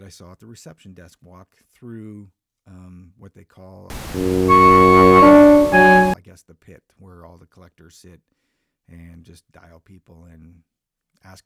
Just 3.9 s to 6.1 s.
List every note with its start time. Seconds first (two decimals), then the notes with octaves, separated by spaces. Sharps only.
4.15 F#2
4.50 C#6
5.22 D4
5.73 F#3 G#5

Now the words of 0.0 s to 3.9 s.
I saw at the reception desk walk through um, what they call,